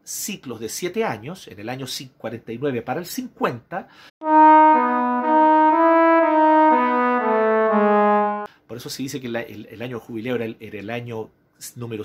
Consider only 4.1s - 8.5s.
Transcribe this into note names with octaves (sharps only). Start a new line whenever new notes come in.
D#4
B3
D#4
E4
D#4
B3
A3
G#3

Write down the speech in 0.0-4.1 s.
ciclos de siete años, en el año 49 para el 50,